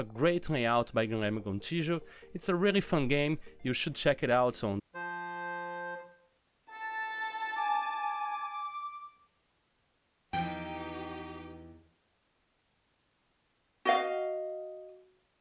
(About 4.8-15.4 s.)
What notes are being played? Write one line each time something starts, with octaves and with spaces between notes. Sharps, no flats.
F3 C5
A4 A5
G#5 D6
E2 E3 F3 D#4 G4 G5
F#4 D#5 F5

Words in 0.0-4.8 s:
great layout by Guilherme Gontijo. It's a really fun game. You should check it out on